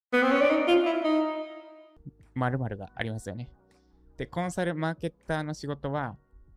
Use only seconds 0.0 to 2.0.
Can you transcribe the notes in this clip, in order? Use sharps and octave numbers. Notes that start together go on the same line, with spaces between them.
B3
C4
C#4
D4
D#4
F4
E4
D#4